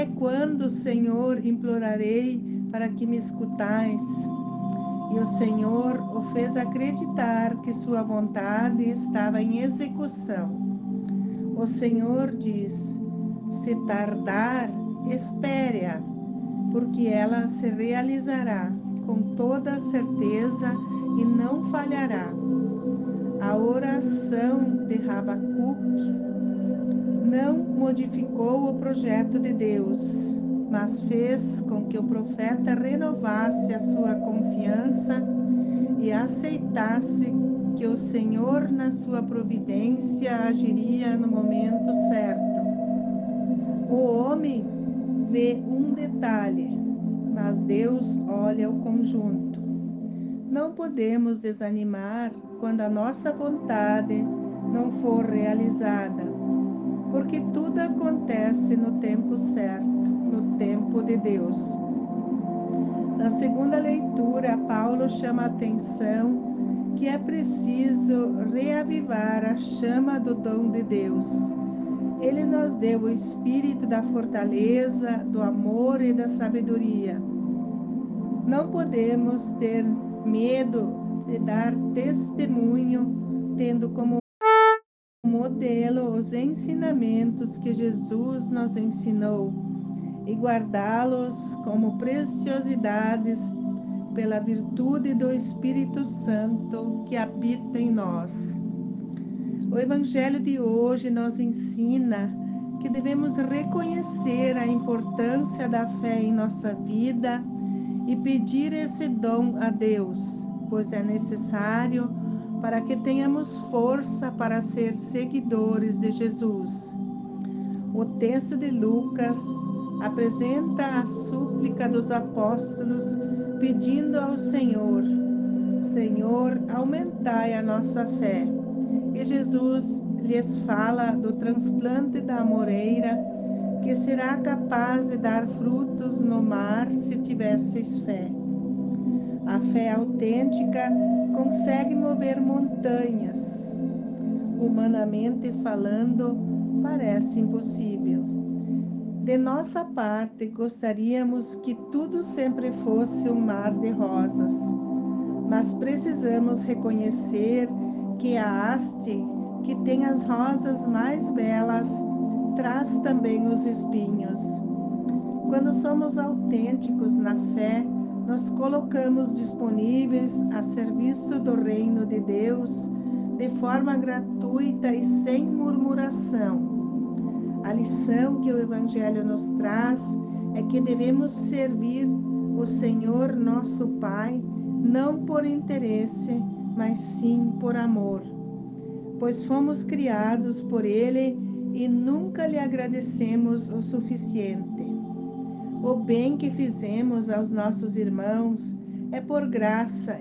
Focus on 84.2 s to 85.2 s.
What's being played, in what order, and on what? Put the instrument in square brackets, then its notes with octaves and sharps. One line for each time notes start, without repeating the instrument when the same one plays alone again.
[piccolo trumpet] A4